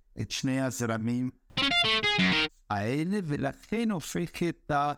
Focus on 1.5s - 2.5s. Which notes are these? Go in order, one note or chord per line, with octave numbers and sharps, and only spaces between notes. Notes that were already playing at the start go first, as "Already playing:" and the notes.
C4 C#4
F5
A3
G#4
F#2
D#3 A#4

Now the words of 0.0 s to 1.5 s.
את שני הזרמים